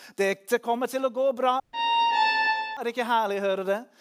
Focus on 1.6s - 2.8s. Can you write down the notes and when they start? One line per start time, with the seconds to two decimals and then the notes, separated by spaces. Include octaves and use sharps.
1.75 A#5
2.13 A5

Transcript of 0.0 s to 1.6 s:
Det kommer til å gå bra.